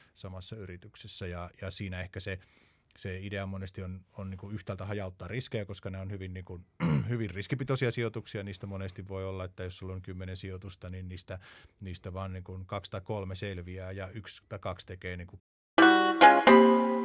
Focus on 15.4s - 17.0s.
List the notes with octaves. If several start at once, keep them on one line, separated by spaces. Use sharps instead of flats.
G3 E4 F#4
G#3 C#4 F4
A#3 C4 G4 B5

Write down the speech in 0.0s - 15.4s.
samassa yrityksessä. Ja, ja siinä ehkä se se idea monesti on, on niin kuin yhtäältä hajauttaa riskejä, koska ne on hyvin, niin kuin, hyvin riskipitoisia sijoituksia. Niistä monesti voi olla, että jos sulla on kymmenen sijoitusta, niin niistä, niistä vaan niin kuin kaksi tai kolme selviää ja yksi tai kaksi tekee niin kuin